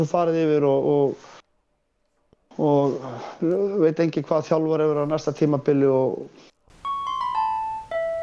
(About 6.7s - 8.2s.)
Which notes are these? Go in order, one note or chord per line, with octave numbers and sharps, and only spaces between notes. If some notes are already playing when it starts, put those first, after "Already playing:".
C#6
C6
B5
A5
E5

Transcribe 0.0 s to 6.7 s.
sem farið yfir og og, og veit engi hvað þjálfar hefur á næsta tímabili og,